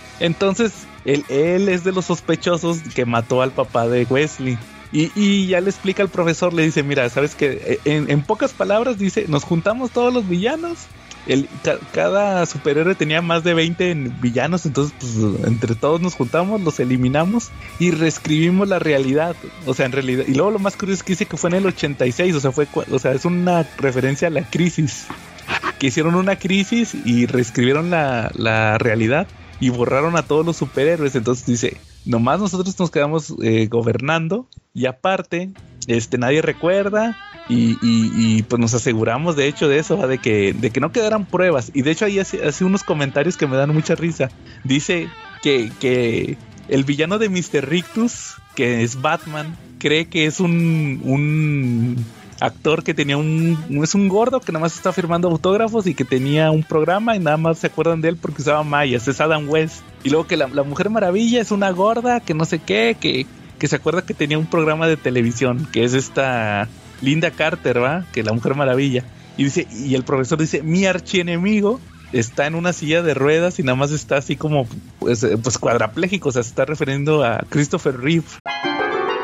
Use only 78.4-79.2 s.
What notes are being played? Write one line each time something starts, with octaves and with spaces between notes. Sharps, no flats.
F5 G#5 B5 C6
D4 F4 G5 C6
G#4 A4 C5 F#5 G5
F#4 G4 A4 D6
A4 B4 A#5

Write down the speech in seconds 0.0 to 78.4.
Entonces, él, él es de los sospechosos que mató al papá de Wesley. Y, y ya le explica al profesor, le dice, mira, sabes que en, en pocas palabras dice, nos juntamos todos los villanos. Cada superhéroe tenía más de 20 en- villanos, entonces pues entre todos nos juntamos, los eliminamos y reescribimos la realidad. O sea, en realidad, y luego lo más curioso es que dice que fue en el 86, o sea, fue, o sea, es una referencia a la crisis. Que hicieron una crisis y reescribieron la, la realidad y borraron a todos los superhéroes. Entonces dice, nomás nosotros nos quedamos eh, gobernando y aparte, este, nadie recuerda y, y- pues nos aseguramos de hecho de eso, de que, de que no quedaran pruebas. Y de hecho ahí hace, unos comentarios que me dan mucha risa. Dice que, que el villano de Mr. Rictus, que es Batman, cree que es un, un actor que tenía un, es un gordo que nada más está firmando autógrafos y que tenía un programa y nada más se acuerdan de él porque usaba mayas, es Adam West. Y luego que la Mujer Maravilla es una gorda que no sé qué, que, que se acuerda que tenía un programa de televisión, que es esta Linda Carter, ¿va? Que la Mujer Maravilla. Y dice, y el profesor dice, mi archienemigo está en una silla de ruedas y nada más está así como pues, eh, pues cuadrapléjico, o sea, se está refiriendo a Christopher Reeve,